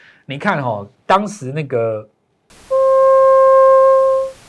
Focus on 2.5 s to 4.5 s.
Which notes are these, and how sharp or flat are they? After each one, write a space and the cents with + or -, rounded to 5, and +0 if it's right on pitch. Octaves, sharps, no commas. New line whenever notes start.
C5 +30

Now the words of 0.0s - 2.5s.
你看哦，当时那个